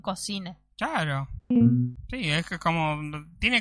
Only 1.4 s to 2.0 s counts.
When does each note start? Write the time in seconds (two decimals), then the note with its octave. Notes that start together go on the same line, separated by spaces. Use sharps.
1.50 B3
1.56 A#3
1.61 A#2
1.66 B2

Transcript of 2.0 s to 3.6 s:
sí, es que como tiene